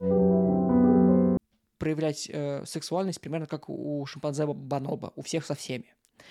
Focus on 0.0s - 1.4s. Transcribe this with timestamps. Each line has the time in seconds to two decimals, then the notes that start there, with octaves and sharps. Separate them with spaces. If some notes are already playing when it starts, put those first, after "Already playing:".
Already playing: F#2 B4
0.11 G4
0.17 F#2
0.30 E4
0.43 D3
0.49 C4
0.69 F#2 B3
0.84 G4
0.90 A4
0.95 F#3
1.09 C5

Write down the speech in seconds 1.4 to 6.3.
проявлять э, сексуальность примерно как у шимпанзе Бонобо, у всех со всеми.